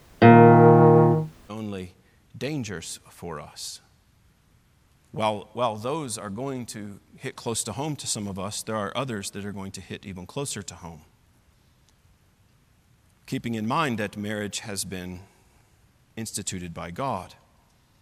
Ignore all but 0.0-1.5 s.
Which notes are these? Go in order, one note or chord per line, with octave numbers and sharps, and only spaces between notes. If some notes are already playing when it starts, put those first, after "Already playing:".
A#2 D#3